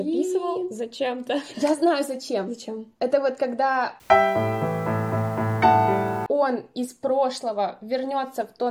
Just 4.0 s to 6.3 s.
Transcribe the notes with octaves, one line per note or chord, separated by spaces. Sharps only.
G3 E5 G5
A2
E3
A2
A2
A2
A2 F#5 A5
G3